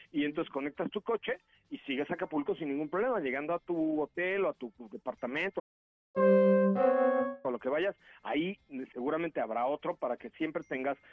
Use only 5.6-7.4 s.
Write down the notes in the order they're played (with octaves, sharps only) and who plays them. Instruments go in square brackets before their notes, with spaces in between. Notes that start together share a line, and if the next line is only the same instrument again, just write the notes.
[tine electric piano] G3 [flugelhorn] C5
[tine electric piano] B3 C4 [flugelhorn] C#5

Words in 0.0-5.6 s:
y entonces conectas tu coche y sigues a Acapulco sin ningún problema, llegando a tu hotel o a tu departamento